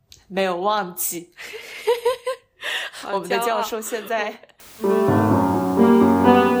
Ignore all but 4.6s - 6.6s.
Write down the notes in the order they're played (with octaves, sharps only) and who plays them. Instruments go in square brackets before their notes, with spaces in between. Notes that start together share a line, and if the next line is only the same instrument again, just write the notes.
[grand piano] G3 [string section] A3
[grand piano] G#1
F#2
F#2
[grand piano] G3 [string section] A#3
[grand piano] F#2
[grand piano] G3 [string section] B3